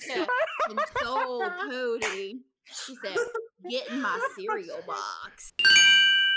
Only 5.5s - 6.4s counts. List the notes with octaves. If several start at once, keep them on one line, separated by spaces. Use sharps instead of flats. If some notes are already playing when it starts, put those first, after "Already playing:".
F7
G6
F#7
D7